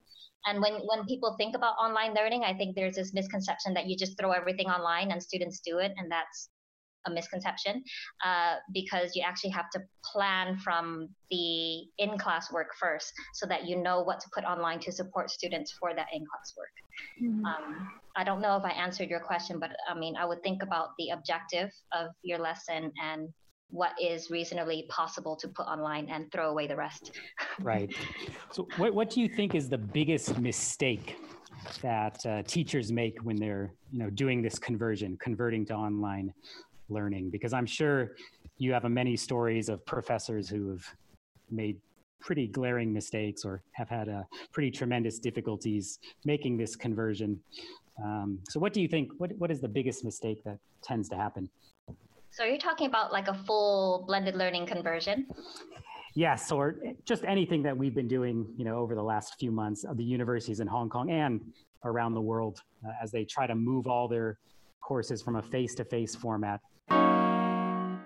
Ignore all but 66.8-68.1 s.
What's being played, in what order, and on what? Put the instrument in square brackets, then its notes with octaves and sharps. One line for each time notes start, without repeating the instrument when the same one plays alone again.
[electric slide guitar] F#3 F#4 [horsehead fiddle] A#3 [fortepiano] C#4 D#4 [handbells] C#6